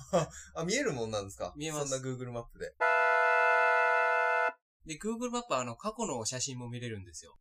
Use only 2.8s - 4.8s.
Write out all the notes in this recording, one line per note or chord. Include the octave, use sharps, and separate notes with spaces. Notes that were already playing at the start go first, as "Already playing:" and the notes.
B4 E5 F5 A5